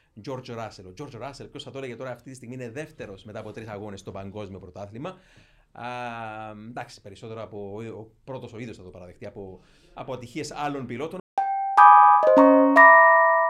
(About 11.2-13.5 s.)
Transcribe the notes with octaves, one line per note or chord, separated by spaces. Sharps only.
G5
G#5 B5 D6 D#6 G6
C5 D#5
C#4 A#5 C#6
E5 A#5 B5 D6 A#6